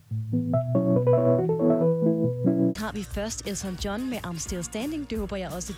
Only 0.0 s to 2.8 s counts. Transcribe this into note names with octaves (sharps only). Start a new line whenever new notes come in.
A2
E3 B3
B2 E5
F#3 C#4 E4 C#5
B2 B4
B4
E5
B3 E4 C#5
E3 F#4
A4
B3 E4 C#5
E5
E3 B4
A3 E4
B2
F#3 C#4 E4